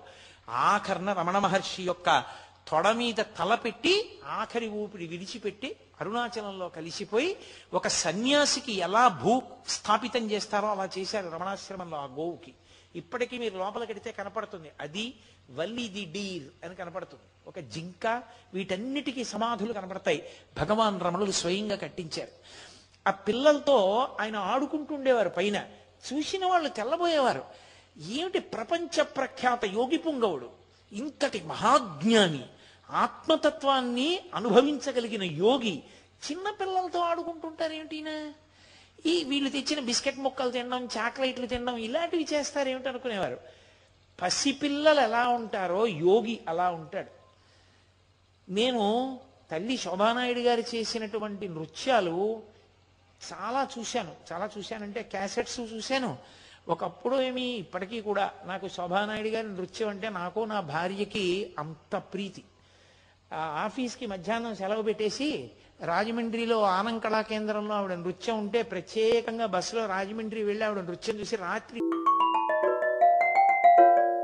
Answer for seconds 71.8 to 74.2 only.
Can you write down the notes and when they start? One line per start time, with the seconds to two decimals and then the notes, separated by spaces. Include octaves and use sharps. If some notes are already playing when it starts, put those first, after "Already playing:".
Already playing: E4 G4 B4
71.92 D6
72.06 C#6
72.20 B5
72.34 A5
72.49 D#5
72.63 F#4 B4 D5
72.82 D#5
73.01 F5
73.21 F#5
73.35 G5
73.49 F#5
73.64 F5
73.78 F4 A#4 C#5 F5
73.97 D5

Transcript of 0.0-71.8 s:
ఆఖరణ రమణ మహర్షి యొక్క తొడ మీద తల పెట్టి ఆఖరి ఊపిరి విడిచిపెట్టి అరుణాచలంలో కలిసిపోయి ఒక సన్యాసికి ఎలా భూ స్థాపితం చేస్తారో అలా చేశారు రమణాశ్రమంలో ఆ గోవుకి. ఇప్పటికీ మీరు లోపలికెడితే కనపడుతుంది. అది వల్లి ది డీర్ అని కనపడుతుంది. ఒక జింక వీటన్నిటికీ సమాధులు కనపడతాయి. భగవాన్ రమణులు స్వయంగా కట్టించారు. ఆ పిల్లలతో ఆయన ఆడుకుంటుండేవారు పైన. చూసిన వాళ్ళు తెల్లబోయేవారు. ఏమిటి ప్రపంచ ప్రఖ్యాత యోగి పుంగవుడు? ఇంతటి మహాజ్ఞాని. ఆత్మతత్వాన్ని అనుభవించగలిగిన యోగి చిన్న పిల్లలతో ఆడుకుంటుంటారేమిటినా ఈ వీళ్ళు తెచ్చిన బిస్కెట్ ముక్కలు తినడం చాక్లెట్లు తినడం ఇలాంటివి చేస్తారేమిటి అనుకునేవారు. పసిపిల్లలు ఎలా ఉంటారో యోగి అలా ఉంటాడు. నేను తల్లి శోభానాయుడు గారు చేసినటువంటి నృత్యాలు చాలా చూశాను. చాలా చూశానంటే క్యాసెట్స్ చూశాను. ఒకప్పుడు ఏమి ఇప్పటికీ కూడా నాకు శోభానాయుడు గారి నృత్యం అంటే నాకు నా భార్యకి అంత ప్రీతి. ఆ ఆఫీస్కి మధ్యాహ్నం సెలవు పెట్టేసి రాజమండ్రిలో ఆనం కళా కేంద్రంలో ఆవిడ నృత్యం ఉంటే ప్రత్యేకంగా బస్సులో రాజమండ్రి వెళ్ళి ఆవిడ నృత్యం చూసి రాత్రి